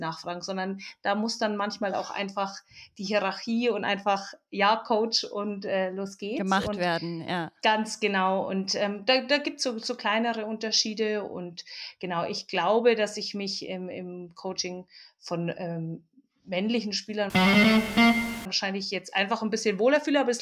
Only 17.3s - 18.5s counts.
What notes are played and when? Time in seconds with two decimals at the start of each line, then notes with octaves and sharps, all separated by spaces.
17.35 F#3
17.45 G3
17.54 G#3
17.64 A3
17.98 A#3